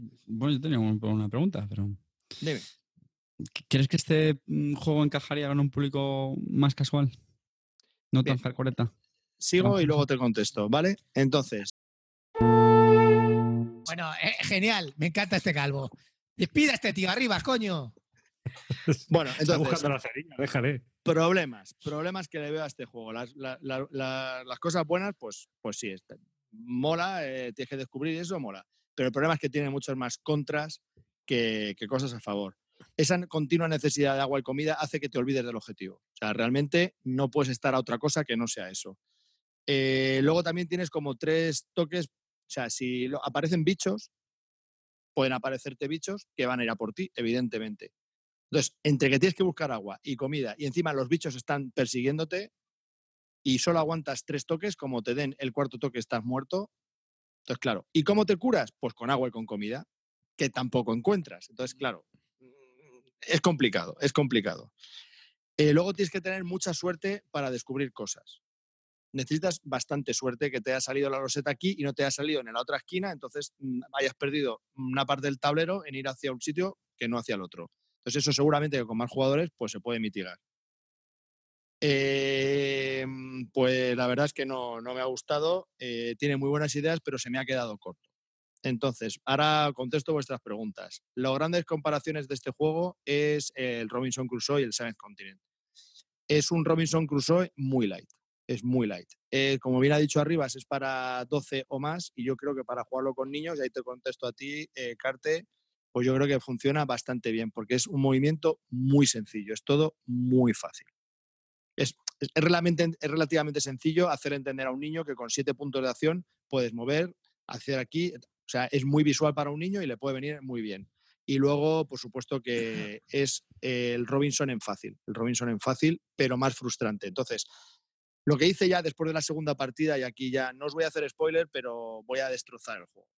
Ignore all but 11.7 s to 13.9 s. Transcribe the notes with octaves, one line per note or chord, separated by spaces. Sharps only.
A#2 A4